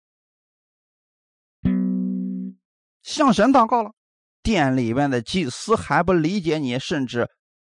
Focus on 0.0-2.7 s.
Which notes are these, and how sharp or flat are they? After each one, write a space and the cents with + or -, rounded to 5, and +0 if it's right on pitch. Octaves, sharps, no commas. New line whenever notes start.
F#3 +35 B3 +30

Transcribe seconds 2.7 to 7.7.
向神祷告了，殿里边的祭司还不理解你，甚至